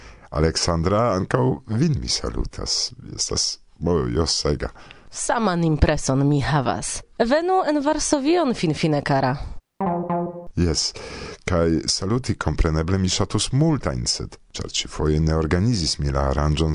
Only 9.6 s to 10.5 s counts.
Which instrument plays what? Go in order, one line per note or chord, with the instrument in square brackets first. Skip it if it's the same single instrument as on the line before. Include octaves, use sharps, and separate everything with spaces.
[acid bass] G3
F3
F3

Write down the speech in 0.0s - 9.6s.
Aleksandra ancau vin mi salutas, estas mojosega. Saman impreson mi havas. Venu en Varsovion finfine cara.